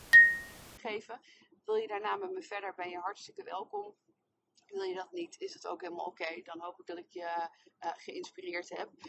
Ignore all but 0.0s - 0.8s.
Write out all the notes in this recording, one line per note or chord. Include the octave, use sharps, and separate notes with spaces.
A#6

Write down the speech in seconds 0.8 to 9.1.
geven. Wil je daarna met me verder, ben je hartstikke welkom. Wil je dat niet, is het ook helemaal oké. Dan hoop ik dat ik je uh, geïnspireerd heb.